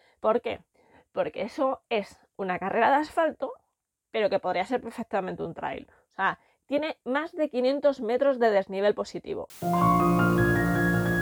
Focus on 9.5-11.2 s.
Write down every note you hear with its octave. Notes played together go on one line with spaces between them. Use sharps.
F3 F5
C6
A#1 C#6
F3 D#6
A#2 F6
A#1 G#6
F3 A#6
F3 G#6
A#1 F6
G#6